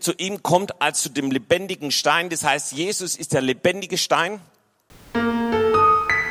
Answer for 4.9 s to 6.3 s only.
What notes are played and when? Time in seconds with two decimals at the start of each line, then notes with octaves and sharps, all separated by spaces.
5.15 A#3
5.52 A4
5.74 D#6
6.10 B6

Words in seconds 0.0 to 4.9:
Zu ihm kommt als zu dem lebendigen Stein. Das heißt, Jesus ist der lebendige Stein.